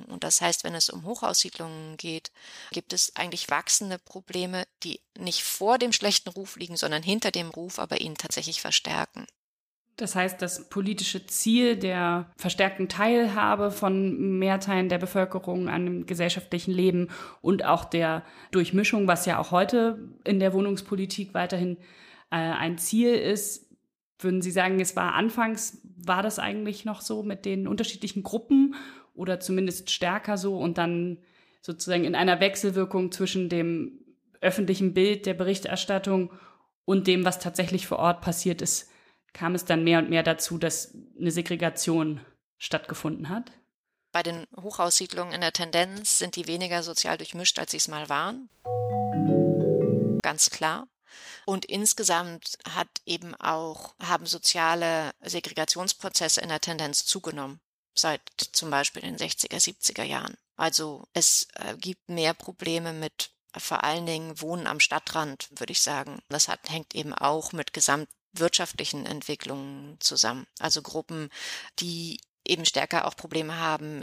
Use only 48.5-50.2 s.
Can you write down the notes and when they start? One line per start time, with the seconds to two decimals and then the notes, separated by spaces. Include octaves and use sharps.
48.65 A2 B4 F#5
48.90 G#3 F#5
49.12 D#3 E3 G3 C#4 D#4
49.26 D#3 G#3 C#4 F4 A4 C#5
49.60 G4 G#4 B4
49.81 A#2 C#3 G3 A3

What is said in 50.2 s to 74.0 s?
ganz klar. Und insgesamt hat eben auch, haben soziale Segregationsprozesse in der Tendenz zugenommen, seit zum Beispiel den 60er, 70er Jahren. Also es äh, gibt mehr Probleme mit vor allen Dingen Wohnen am Stadtrand, würde ich sagen. Das hat, hängt eben auch mit gesamt wirtschaftlichen Entwicklungen zusammen. Also Gruppen, die eben stärker auch Probleme haben,